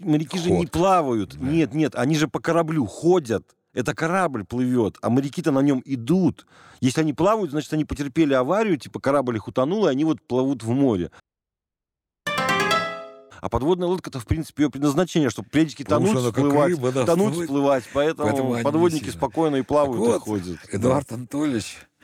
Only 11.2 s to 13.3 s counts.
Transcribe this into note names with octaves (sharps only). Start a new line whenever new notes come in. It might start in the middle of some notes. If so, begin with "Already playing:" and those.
D5
C4
G4
G#4
E5